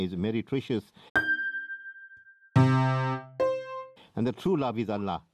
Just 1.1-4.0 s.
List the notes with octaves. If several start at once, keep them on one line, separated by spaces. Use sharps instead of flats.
G6
C3
C5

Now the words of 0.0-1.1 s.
is meretricious